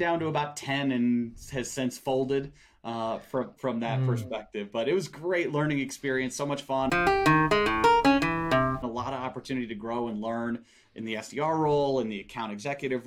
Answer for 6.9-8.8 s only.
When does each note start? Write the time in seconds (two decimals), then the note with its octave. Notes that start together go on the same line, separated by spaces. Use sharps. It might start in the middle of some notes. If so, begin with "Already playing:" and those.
6.92 F3
7.07 G4
7.26 D#3
7.51 G#3
7.66 A2
7.84 A#4
8.05 C#4
8.22 E3
8.51 C3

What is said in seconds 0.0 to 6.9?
down to about 10 and has since folded uh, from, from that mm. perspective. But it was great learning experience, so much fun,